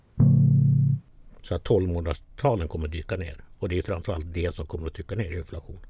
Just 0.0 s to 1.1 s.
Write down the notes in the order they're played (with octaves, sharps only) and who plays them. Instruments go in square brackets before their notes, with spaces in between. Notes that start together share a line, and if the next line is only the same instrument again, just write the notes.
[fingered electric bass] A2 C#3 F3 A3